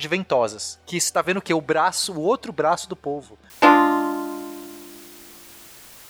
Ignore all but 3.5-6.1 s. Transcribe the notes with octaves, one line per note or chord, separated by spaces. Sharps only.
G#3 D4 F4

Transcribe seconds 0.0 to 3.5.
de ventosas. Que você tá vendo o quê? O braço, o outro braço do polvo.